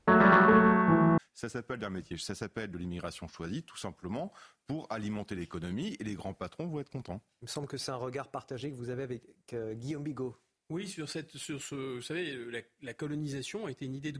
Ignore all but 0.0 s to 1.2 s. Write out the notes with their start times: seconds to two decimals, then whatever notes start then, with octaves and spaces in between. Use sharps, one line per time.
0.07 F#3 A3
0.20 G3
0.32 F#3
0.48 A3
0.88 E3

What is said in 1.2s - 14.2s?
Ça s'appelle un métier, ça s'appelle de l'immigration choisie, tout simplement pour alimenter l'économie et les grands patrons vont être contents. Il me semble que c'est un regard partagé que vous avez avec euh, Guillaume Bigot. Oui, sur cette, sur ce, vous savez, la, la colonisation a été une idée de